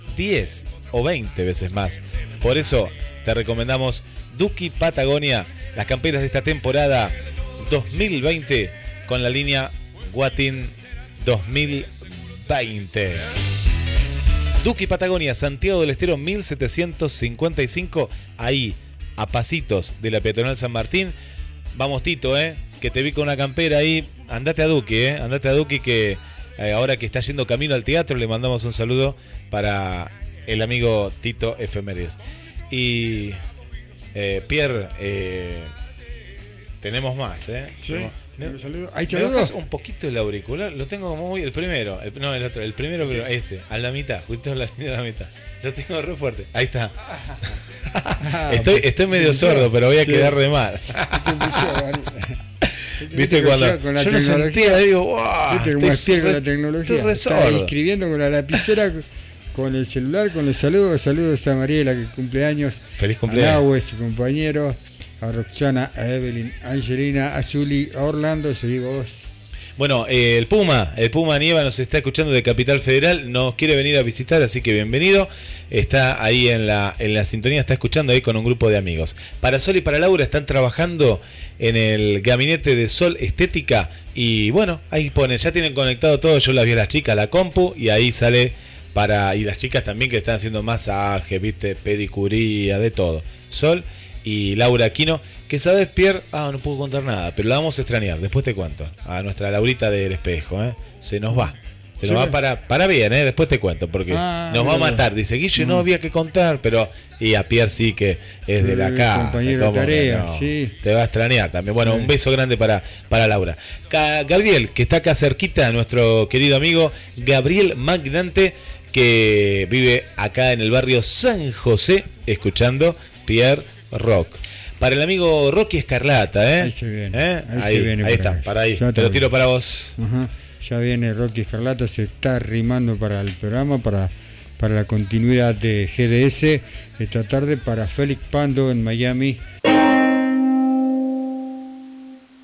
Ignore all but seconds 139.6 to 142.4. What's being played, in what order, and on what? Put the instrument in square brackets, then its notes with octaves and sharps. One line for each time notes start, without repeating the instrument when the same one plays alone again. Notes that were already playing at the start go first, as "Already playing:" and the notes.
[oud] C4 D#4 C#5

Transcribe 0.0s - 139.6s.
10 o 20 veces más. Por eso te recomendamos Duki Patagonia, las camperas de esta temporada 2020 con la línea Guatin 2020. Duki Patagonia, Santiago del Estero 1755, ahí a pasitos de la peatonal San Martín. Vamos Tito, eh, que te vi con una campera ahí. Andate a Duki, eh, andate a Duki que eh, ahora que está yendo camino al teatro le mandamos un saludo para el amigo Tito Efemérides. Y eh, Pierre, eh, tenemos más, ¿eh? Sí, Tenemos- saludos. ¿Hay un poquito el auricular? Lo tengo muy. El primero, el- no, el otro, el primero, pero ese, a la mitad, justo a la, a la mitad. Lo tengo re fuerte. Ahí está. estoy, estoy medio sordo, pero voy a Sí. quedar de mal. ¿Viste cuando con la yo lo sentía, digo, wow, Viste cómo estoy con la tecnología. estoy escribiendo con la lapicera, con el celular, con los saludos. Saludos a Mariela que cumple años. Feliz A cumpleaños. Nahue, su compañero. A Roxana, a Evelyn, a Angelina, a Zuli, a Orlando. Seguí vos. Bueno, eh, el Puma, el Puma Nieva nos está escuchando de Capital Federal, nos quiere venir a visitar, así que bienvenido. Está ahí en la, en la sintonía, está escuchando ahí con un grupo de amigos. Para Sol y para Laura están trabajando en el gabinete de Sol Estética y bueno, ahí pone, ya tienen conectado todo, yo las vi a las chicas, la compu y ahí sale para, y las chicas también que están haciendo masajes, viste, pedicuría, de todo. Sol y Laura Aquino, que sabes, Pierre, ah, no puedo contar nada, pero la vamos a extrañar, después te cuento. A nuestra Laurita del espejo, ¿eh? Se nos va. Se nos va para, para bien, ¿eh? Después te cuento, porque Ah, nos va a matar. Dice, Guille, no Mm. había que contar, pero. Y a Pierre sí que es de la casa. compañero de ¿cómo que tarea, no? sí. Te va a extrañar también. Bueno, Sí. un beso grande para, para Laura. Ca- Gabriel, que está acá cerquita, nuestro querido amigo Gabriel Magnante, que vive acá en el barrio San José, escuchando Pierre Rock. Para el amigo Rocky Escarlata, ¿eh? Ahí se viene, ¿Eh? ahí se Ahí, viene ahí para está, para ahí. Te lo tiro para vos. Ajá. Ya viene Rocky Escarlata, se está arrimando para el programa, para, para la continuidad de GDS esta tarde, para Félix Pando en Miami.